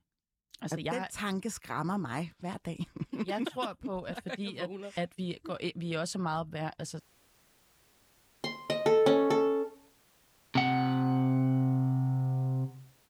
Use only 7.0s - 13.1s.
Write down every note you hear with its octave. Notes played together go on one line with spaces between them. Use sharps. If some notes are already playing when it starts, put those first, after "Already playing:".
C6
D#5
A4
C#4
A4
C3 F#5